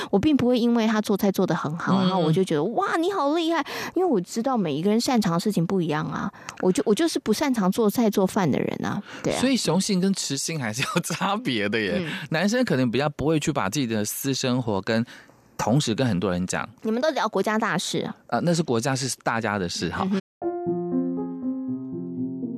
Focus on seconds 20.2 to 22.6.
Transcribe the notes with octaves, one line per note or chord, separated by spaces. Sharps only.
F4
F3
C4
G#4
C4
C3
F3
C3
A#3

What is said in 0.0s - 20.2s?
我并不会因为他做菜做得很好，然后我就觉得哇，你好厉害。因为我知道每一个人擅长的事情不一样啊。我就我就是不擅长做菜做饭的人啊。对啊。所以雄性跟雌性还是有 差别的耶。男生可能比较不会去把自己的私生活跟。同时跟很多人讲，你们都聊国家大事啊？呃，那是国家是大家的事哈。